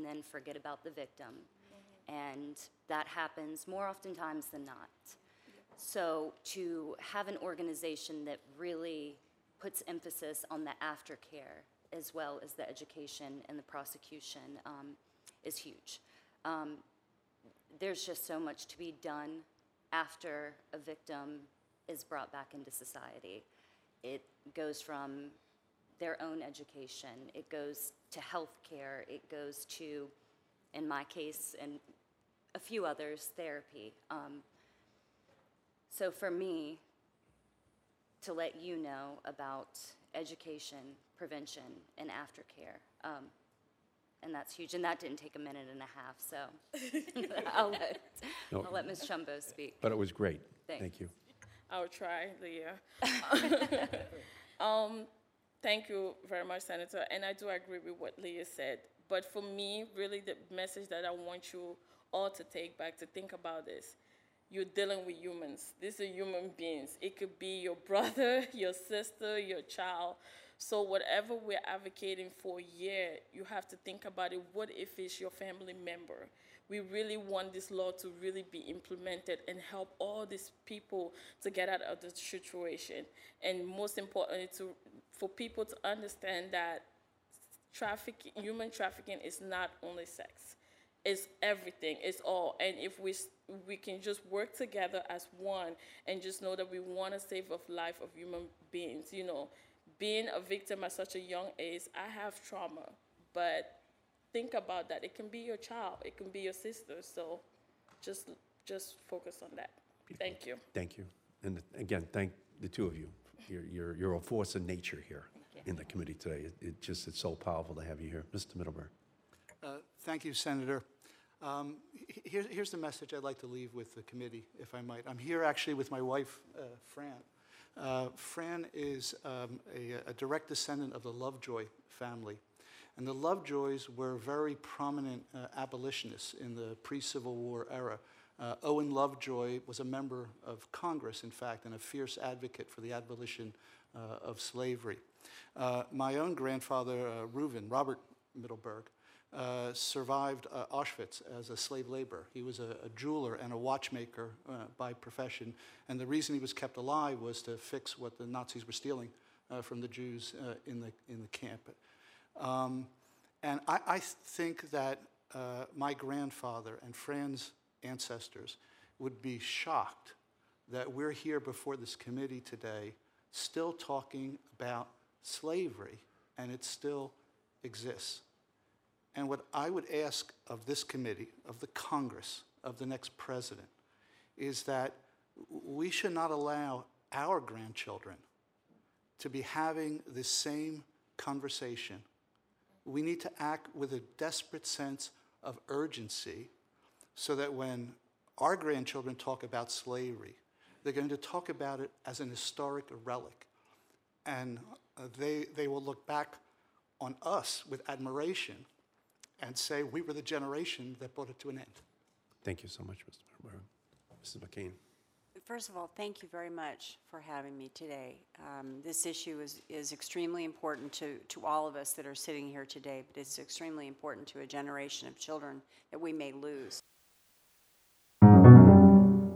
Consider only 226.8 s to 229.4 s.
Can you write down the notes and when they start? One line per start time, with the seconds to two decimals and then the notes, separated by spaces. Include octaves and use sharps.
228.22 G#2
228.33 F#2
228.44 B2
228.55 F#2
228.67 G3